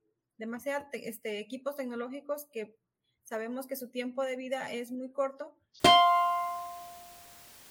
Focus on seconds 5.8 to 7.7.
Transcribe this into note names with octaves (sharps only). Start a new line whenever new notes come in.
F5 C6